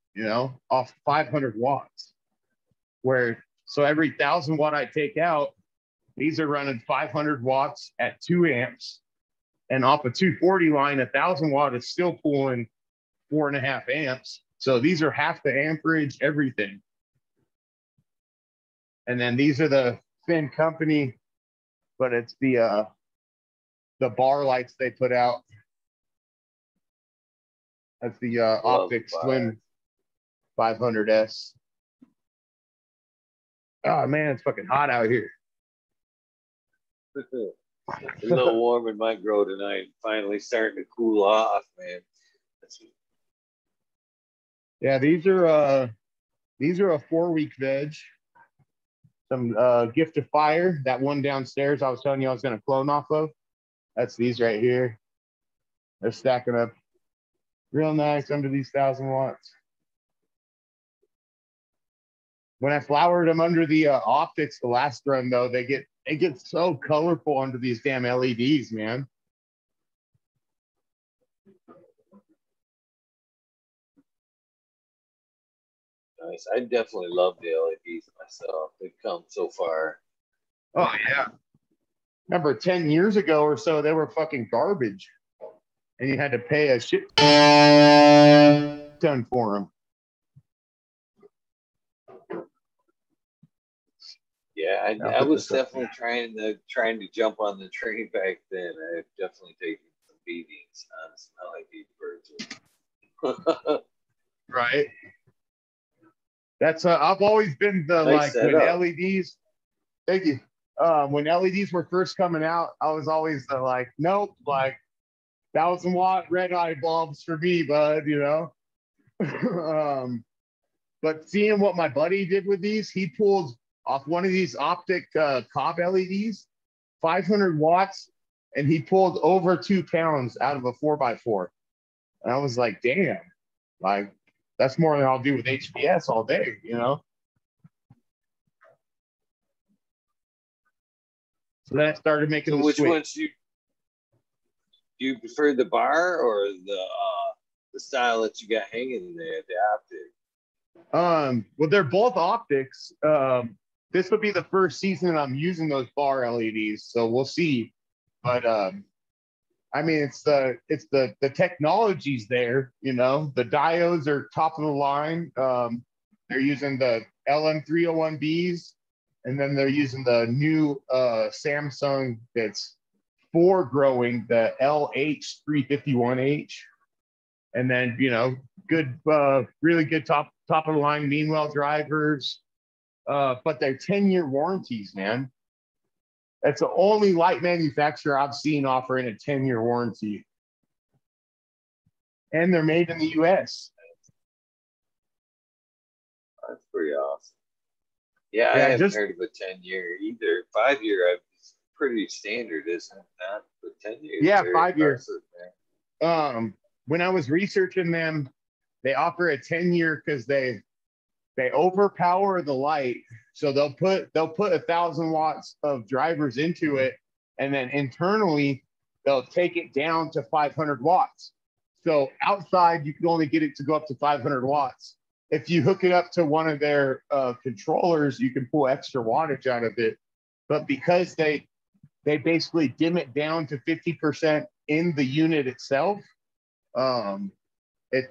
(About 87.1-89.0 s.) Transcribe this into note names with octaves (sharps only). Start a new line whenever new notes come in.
D4 A4